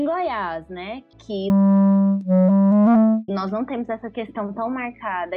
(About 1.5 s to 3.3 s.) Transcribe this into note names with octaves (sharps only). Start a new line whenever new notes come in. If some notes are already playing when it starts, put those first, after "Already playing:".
Already playing: G3
F#3
G3
G#3
A#3
A3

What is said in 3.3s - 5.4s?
nós não temos essa questão tão marcada.